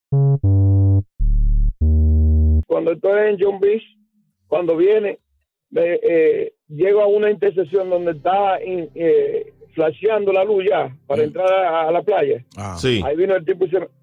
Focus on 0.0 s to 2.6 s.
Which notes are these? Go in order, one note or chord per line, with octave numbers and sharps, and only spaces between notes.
C#3
G2
D1
D#2